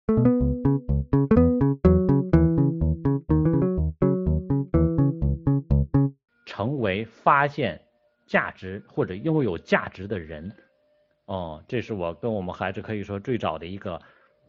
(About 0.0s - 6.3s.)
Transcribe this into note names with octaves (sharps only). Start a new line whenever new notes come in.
A3
B2
B3
C#2
C#3
C#2
C#3
A3
E2 B3
C#3
E2 F#3
C#3
D#2 E3
C#3
D#2
C#3
D#2 D#3
E3
C#3
F#3
D#2
C#3 F#3
D#2
C#3
D#2 E3
C#3
C#2
C#3
C#2
C#3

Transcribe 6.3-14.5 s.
成为发现价值或者拥有价值的人，哦，这是我跟我们孩子可以说最早的一个